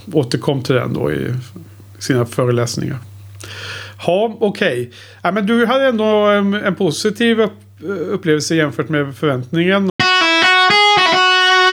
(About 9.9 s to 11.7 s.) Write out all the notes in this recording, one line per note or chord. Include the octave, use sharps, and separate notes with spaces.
F#4
E4
F#4
G#4
F#4
E4
F#4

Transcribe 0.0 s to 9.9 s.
återkom till den då i sina föreläsningar. Ja, okej. Ja, men du hade ändå en, en positiv upp, upplevelse jämfört med förväntningen.